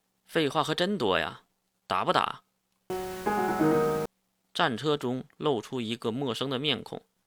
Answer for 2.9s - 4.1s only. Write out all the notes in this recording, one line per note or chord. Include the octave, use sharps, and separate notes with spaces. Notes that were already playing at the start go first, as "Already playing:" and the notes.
Already playing: F#3 F#4
G#3 G#4
F#3 F#4
F#3 F#4
D#3 D#4
D#3 D#4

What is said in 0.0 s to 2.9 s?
废话可真多呀！打不打？